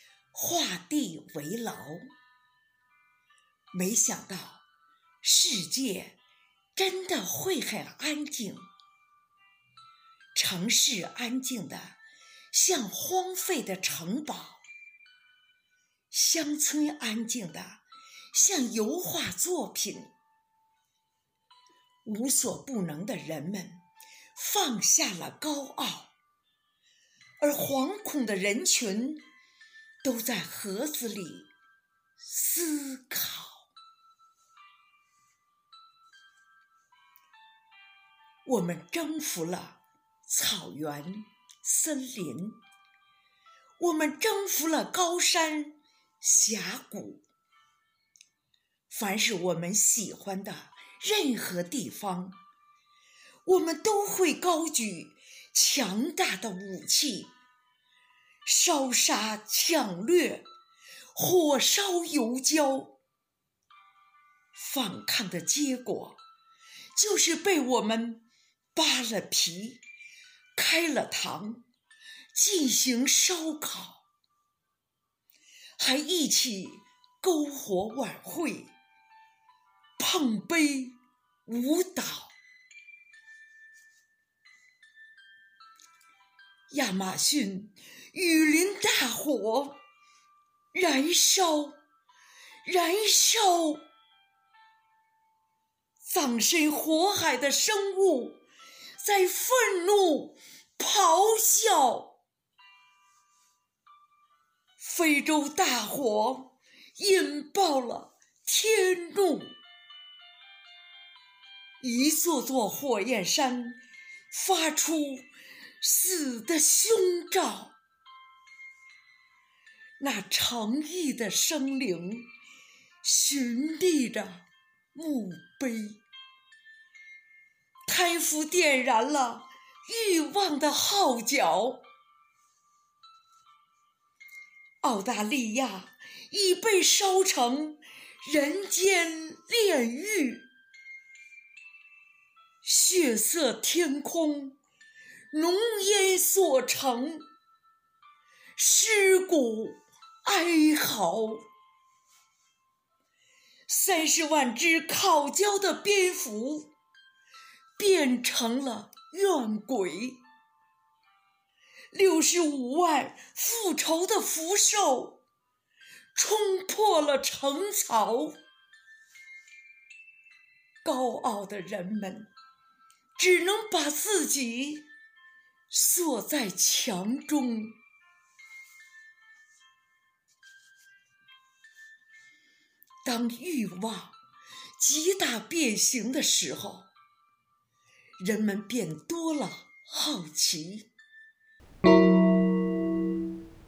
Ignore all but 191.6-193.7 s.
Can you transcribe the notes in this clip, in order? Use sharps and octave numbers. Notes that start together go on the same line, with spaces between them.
F#3 E4 A#4